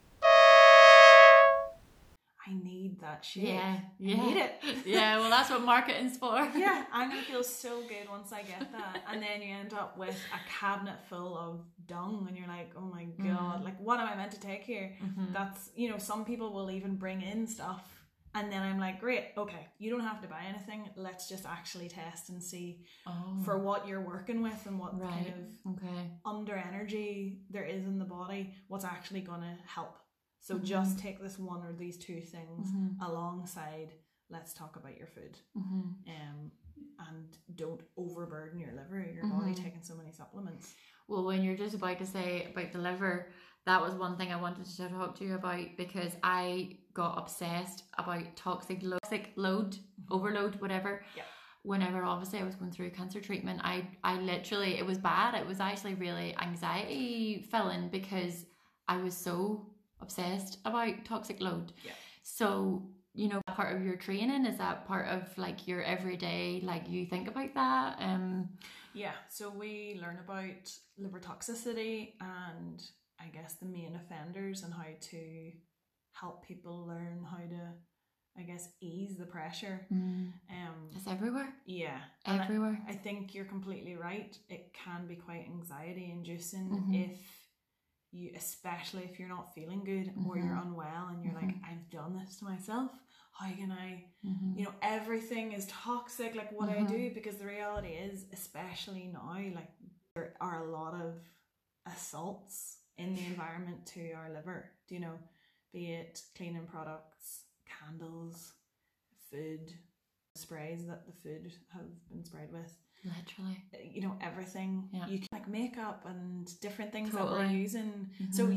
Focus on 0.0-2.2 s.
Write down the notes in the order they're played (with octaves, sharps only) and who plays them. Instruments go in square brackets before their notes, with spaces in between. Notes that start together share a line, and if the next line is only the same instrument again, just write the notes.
[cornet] C#5 [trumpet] D#5 [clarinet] E5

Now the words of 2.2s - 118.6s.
I need that shit. Yeah. I Yeah. need it. yeah. Well, that's what marketing's for. yeah, I'm gonna feel so good once I get that. And then you end up with a cabinet full of dung, and you're like, oh my god, Mhm. like what am I meant to take here? Mhm. That's you know, some people will even bring in stuff, and then I'm like, great, okay, you don't have to buy anything. Let's just actually test and see Oh. for what you're working with and what right. kind of Okay. under energy there is in the body, what's actually gonna help. So Mhm. just take this one or these two things Mhm. alongside. Let's talk about your food Mhm. um, and don't overburden your liver, your body Mhm. taking so many supplements. Well, when you're just about to say about the liver, that was one thing I wanted to talk to you about because I got obsessed about toxic lo- toxic load, overload, whatever. Yeah. Whenever obviously I was going through cancer treatment, I I literally it was bad. It was actually really anxiety filling because I was so obsessed about toxic load. Yeah. So you know, part of your training is that part of like your everyday, like you think about that. Um. Yeah, so we learn about liver toxicity and I guess the main offenders and how to help people learn how to, I guess, ease the pressure. mm, Um, It's everywhere. yeah, and I- Everywhere. I think you're completely right. It can be quite anxiety inducing Mhm. if you, especially if you're not feeling good or you're Mhm. unwell and you're like, Mhm. I've done this to myself. How can I, Mhm. you know, everything is toxic, like what I Mhm. do? Because the reality is, especially now, like there are a lot of assaults in the environment to our liver. Do you know, be it cleaning products, candles, food, sprays that the food have been sprayed with. Literally. you know everything Yeah. you can like makeup and different things that Totally. we're using so Mhm.